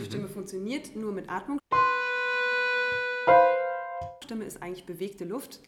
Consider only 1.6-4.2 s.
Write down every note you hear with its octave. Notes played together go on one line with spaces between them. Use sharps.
B4 C6
C5 F5 B5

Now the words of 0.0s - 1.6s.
Stimme funktioniert nur mit Atmung.